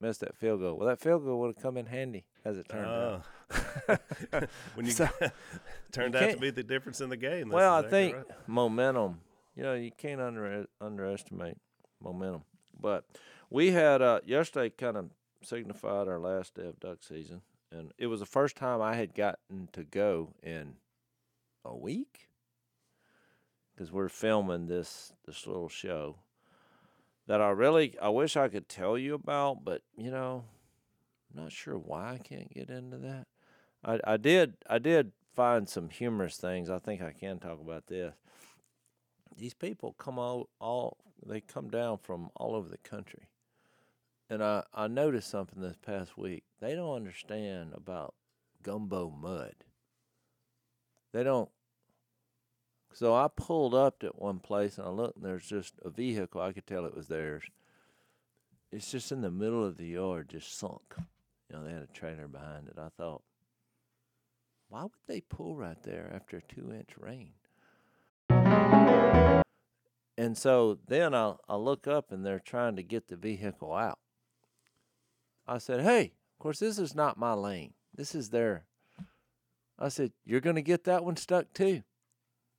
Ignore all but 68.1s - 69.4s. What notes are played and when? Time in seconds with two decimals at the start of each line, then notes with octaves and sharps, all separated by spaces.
68.30 B2 F#3
68.46 G3
68.51 G#3
68.71 G#3 A3 C#4
68.87 B3
68.92 A#3
69.13 E2 B3
69.26 C#4